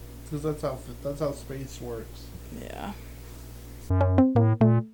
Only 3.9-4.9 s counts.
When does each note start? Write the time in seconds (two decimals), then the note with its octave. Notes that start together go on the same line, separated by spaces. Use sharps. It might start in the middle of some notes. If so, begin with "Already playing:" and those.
Already playing: F#2
4.01 C#4
4.18 C4
4.35 A2 A#3
4.61 A#2 A3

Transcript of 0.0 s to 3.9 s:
because that's how that's how space works. Yeah.